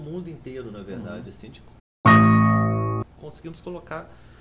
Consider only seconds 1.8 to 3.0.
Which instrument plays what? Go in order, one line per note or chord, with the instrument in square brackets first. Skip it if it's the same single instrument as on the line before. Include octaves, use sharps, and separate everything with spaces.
[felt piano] A1 C#6 D#6 A#6